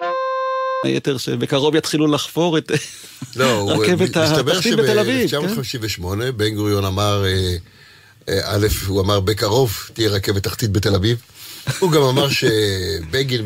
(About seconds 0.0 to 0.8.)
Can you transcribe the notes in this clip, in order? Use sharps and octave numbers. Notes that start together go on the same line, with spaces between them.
F4 C5